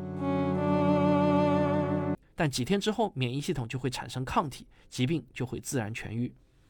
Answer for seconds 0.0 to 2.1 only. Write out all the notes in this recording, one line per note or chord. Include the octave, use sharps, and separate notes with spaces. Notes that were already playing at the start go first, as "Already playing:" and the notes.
Already playing: F#2 D3 F#3
C#4
D4